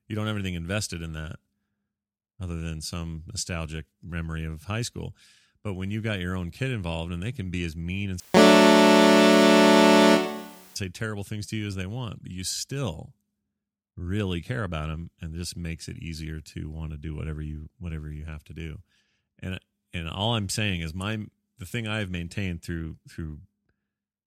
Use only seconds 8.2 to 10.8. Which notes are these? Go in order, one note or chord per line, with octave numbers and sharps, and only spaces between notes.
F#3 A3 D4